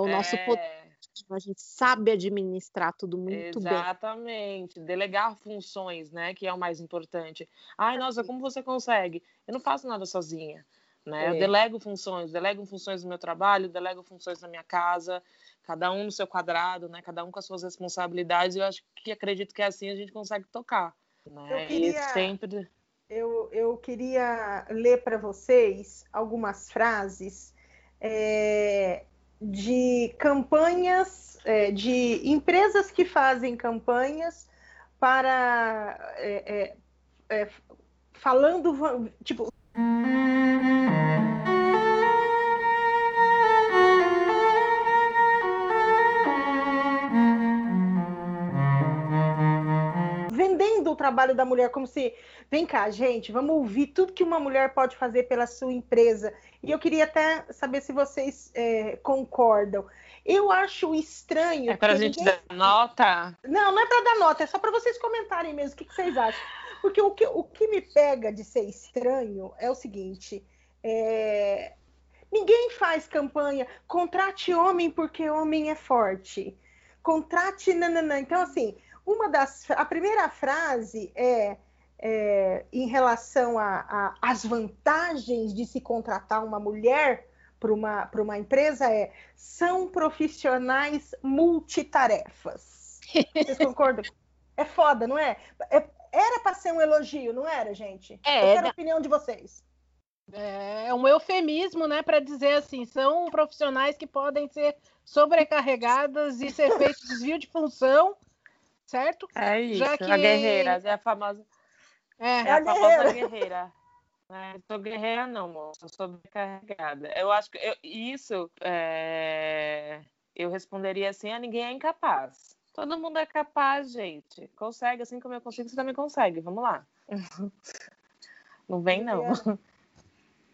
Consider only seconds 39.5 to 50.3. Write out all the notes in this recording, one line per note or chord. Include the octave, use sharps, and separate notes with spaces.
A#3
C4
C4
D#3
A3
F#4
A4
A#4
A#4
A#4
A4
F#4
F4
A4
A#4
A#4
A#4
F#4
A4
A#4
C#4
A#3
A#3
F#3
F3
C#3
D#3
D#3
D#3
D#3
F3